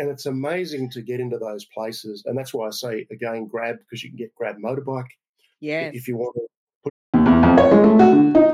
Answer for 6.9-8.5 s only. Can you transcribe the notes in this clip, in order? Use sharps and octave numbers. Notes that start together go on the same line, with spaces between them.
D#2
E2
F2
C#5
G#3
A3
F#4
D3
D#4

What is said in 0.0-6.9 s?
and it's amazing to get into those places. And that's why I say, again, grab, because you can get grab motorbike. Yeah. If you want to